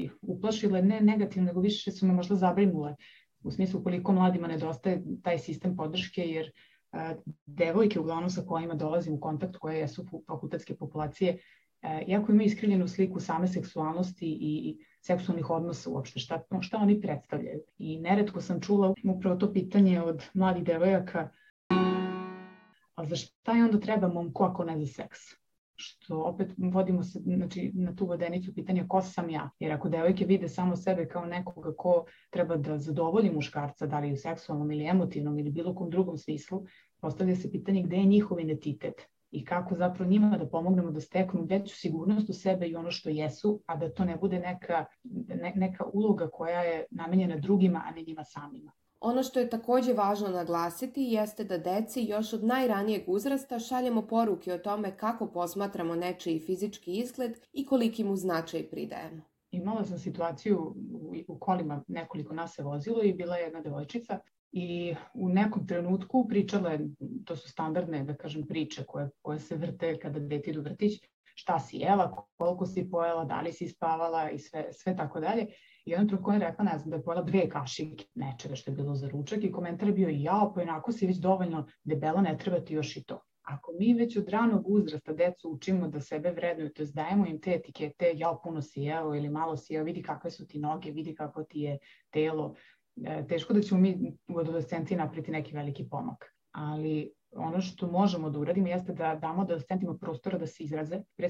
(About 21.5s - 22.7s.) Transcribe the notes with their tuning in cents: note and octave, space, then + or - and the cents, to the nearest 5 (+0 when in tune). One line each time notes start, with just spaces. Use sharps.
F#3 +0 A3 -35 C#6 +0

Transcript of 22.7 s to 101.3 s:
a za šta je onda treba momku ako ne za seks? što opet vodimo se znači, na tu vodenicu pitanja ko sam ja. Jer ako devojke vide samo sebe kao nekoga ko treba da zadovolji muškarca, da li u seksualnom ili emotivnom ili bilo kom drugom smislu, postavlja se pitanje gde je njihov identitet i kako zapravo njima da pomognemo da steknu veću sigurnost u sebe i ono što jesu, a da to ne bude neka, ne, neka uloga koja je namenjena drugima, a ne njima samima. Ono što je takođe važno naglasiti jeste da deci još od najranijeg uzrasta šaljemo poruke o tome kako posmatramo nečiji fizički izgled i koliki mu značaj pridajemo. Imala sam situaciju u, kolima, nekoliko nas se vozilo i bila je jedna devojčica i u nekom trenutku pričale, to su standardne, da kažem, priče koje, koje se vrte kada dete idu vrtić, šta si jela, koliko si pojela, da li si spavala i sve, sve tako dalje. I jednom trenutku je rekla, ne znam, da je pojela dve kašike nečega što je bilo za ručak i komentar je bio, jao, pa inako si već dovoljno debela, ne treba ti još i to. Ako mi već od ranog uzrasta decu učimo da sebe vrednuju, to je dajemo im te etikete, jao, puno si jeo ili malo si jeo, vidi kakve su ti noge, vidi kako ti je telo, teško da ćemo mi u adolescenciji napriti neki veliki pomak. Ali ono što možemo da uradimo jeste da damo adolescentima prostora da se izraze, pre